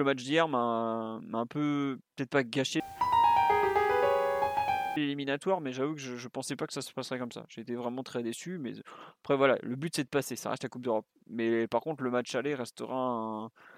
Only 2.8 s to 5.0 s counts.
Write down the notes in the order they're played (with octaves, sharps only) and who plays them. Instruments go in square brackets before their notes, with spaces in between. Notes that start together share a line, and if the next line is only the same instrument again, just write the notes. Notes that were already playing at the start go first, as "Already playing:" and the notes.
Already playing: [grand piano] G5
B5
A#5
G#5
G5
G#4
G4
G#4
B4
C#5
G#5
G#5
G5